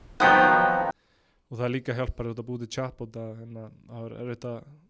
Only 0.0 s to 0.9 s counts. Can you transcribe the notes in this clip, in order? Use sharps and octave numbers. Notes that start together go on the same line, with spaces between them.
D#3 F3 F#3 B3 C4 D#4 F#5 G5